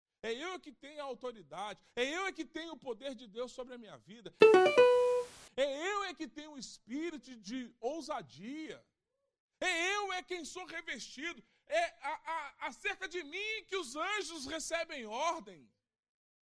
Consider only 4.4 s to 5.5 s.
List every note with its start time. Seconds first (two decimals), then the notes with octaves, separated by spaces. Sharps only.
4.42 A4
4.54 F#4
4.66 D5
4.78 B4